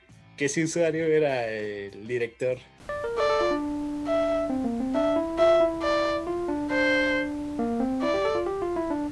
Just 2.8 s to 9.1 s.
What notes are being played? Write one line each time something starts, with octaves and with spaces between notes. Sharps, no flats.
D5
A#4
A4 D5
A4
F4
D4
E5
C4
A#3
C4
D4 E5
E4
F4 E5
E4
D5
F4
D4
D4 C5
A#3
C4
E4 D5
G4
A4
F4
G4
F4
E4
D4